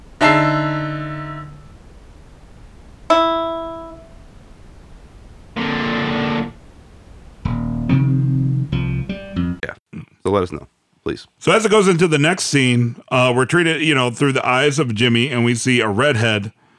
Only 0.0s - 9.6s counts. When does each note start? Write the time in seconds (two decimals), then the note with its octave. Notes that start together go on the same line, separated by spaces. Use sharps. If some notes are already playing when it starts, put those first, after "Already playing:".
0.21 D3 D#4 E5 A5 E6 C7
3.10 E4
5.57 A#2 D3
7.45 D#1
7.89 C3 D#3 F3 C4
8.72 C2 F3
9.09 G3
9.36 F2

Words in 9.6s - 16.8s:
Yeah. So let us know, please. So as it goes into the next scene, uh, we're treated, you know, through the eyes of Jimmy, and we see a redhead